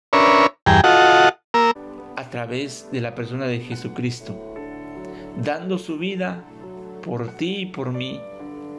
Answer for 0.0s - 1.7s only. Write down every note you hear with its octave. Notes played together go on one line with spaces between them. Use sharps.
C#4 D4 A#4 B4 C#5 E5
E2 G2 G#4 G5 A#5
F4 F#4 A4 D#5 F#5
A#3 A#4 E6